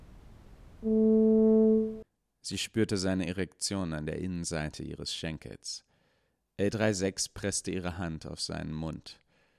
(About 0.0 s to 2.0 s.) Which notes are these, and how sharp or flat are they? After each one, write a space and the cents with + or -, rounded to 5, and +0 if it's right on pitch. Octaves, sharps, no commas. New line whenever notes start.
A3 -5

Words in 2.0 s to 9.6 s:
Sie spürte seine Erektion an der Innenseite ihres Schenkels. L36 presste ihre Hand auf seinen Mund.